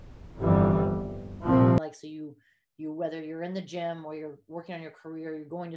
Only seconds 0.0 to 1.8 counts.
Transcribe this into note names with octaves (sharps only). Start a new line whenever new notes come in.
G1 F2 E3 G3
C2 A#2 F3 C4